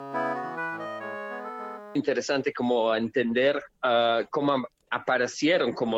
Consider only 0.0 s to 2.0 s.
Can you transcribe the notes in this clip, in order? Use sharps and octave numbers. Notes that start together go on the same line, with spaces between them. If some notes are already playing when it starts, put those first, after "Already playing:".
Already playing: C#3
B3 E4
F#4
E3
B4
A2
D#5
G#3 C#5
B3
A4
G#3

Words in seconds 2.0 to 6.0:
interesante como entender uh, cómo aparecieron como